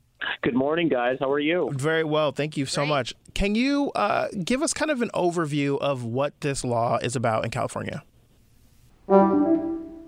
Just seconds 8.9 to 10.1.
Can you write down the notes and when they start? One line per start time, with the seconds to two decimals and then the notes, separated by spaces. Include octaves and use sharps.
9.10 G3 F#4
9.21 E4
9.33 D4
9.46 E4